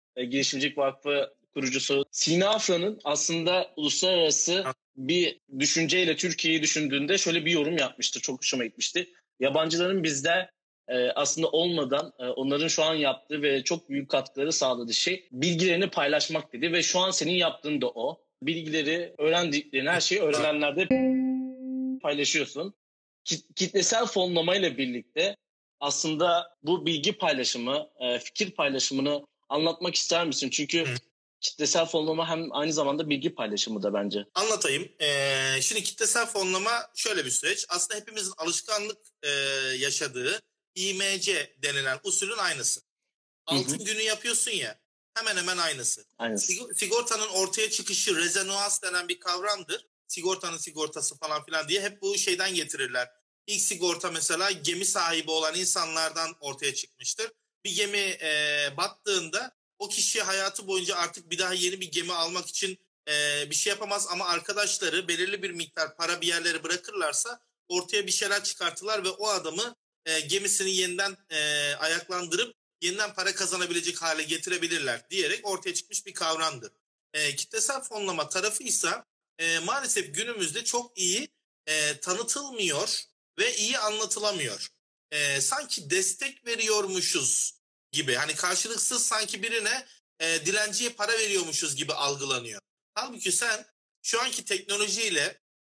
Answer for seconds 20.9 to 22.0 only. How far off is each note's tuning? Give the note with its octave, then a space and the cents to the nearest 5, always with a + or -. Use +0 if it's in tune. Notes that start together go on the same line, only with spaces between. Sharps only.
C4 -10